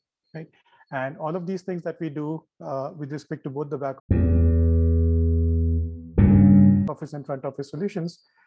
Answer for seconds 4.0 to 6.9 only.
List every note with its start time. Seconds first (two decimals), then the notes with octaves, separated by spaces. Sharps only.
4.11 E2
6.18 G2 A#2 C#3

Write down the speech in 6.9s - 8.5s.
office and front office solutions